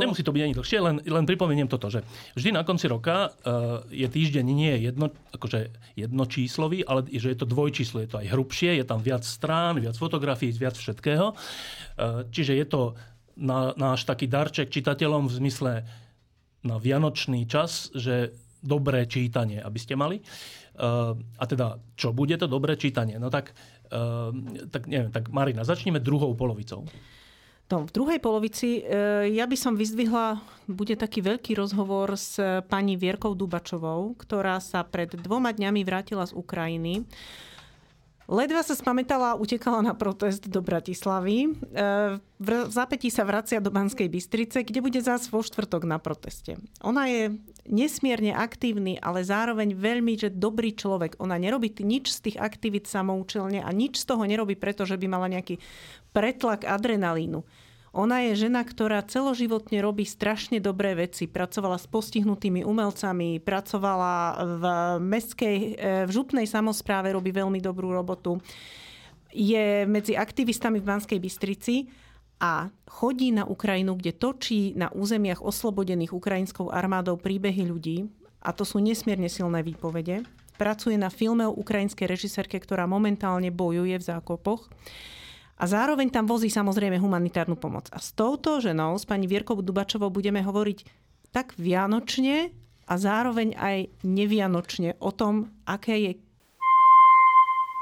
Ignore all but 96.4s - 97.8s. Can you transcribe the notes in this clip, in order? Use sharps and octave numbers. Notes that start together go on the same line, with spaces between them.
C6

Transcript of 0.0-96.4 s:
Nemusí to byť ani dlhšie, len, len pripomeniem toto, že vždy na konci roka uh, je týždeň nie jedno, akože jednočíslový, ale že je to dvojčíslo, je to aj hrubšie, je tam viac strán, viac fotografií, viac všetkého. Uh, čiže je to na, náš taký darček čitateľom v zmysle na vianočný čas, že dobré čítanie, aby ste mali. Ehm, a teda, čo bude to dobré čítanie? No tak, ehm, tak neviem, tak Marina, začneme druhou polovicou. No, v druhej polovici e, ja by som vyzdvihla, bude taký veľký rozhovor s pani Vierkou Dubačovou, ktorá sa pred dvoma dňami vrátila z Ukrajiny Ledva sa spamätala a utekala na protest do Bratislavy. E, v zápätí sa vracia do Banskej Bystrice, kde bude zás vo štvrtok na proteste. Ona je nesmierne aktívny, ale zároveň veľmi že dobrý človek. Ona nerobí nič z tých aktivít samoučelne a nič z toho nerobí preto, že by mala nejaký pretlak adrenalínu. Ona je žena, ktorá celoživotne robí strašne dobré veci. Pracovala s postihnutými umelcami, pracovala v mestskej, e, v župnej samozpráve, robí veľmi dobrú robotu. Je medzi aktivistami v Banskej Bystrici a chodí na Ukrajinu, kde točí na územiach oslobodených ukrajinskou armádou príbehy ľudí. A to sú nesmierne silné výpovede. Pracuje na filme o ukrajinskej režisérke, ktorá momentálne bojuje v zákopoch. A zároveň tam vozí samozrejme humanitárnu pomoc. A s touto ženou, s pani Vierkou Dubačovou, budeme hovoriť tak vianočne a zároveň aj nevianočne o tom, aké je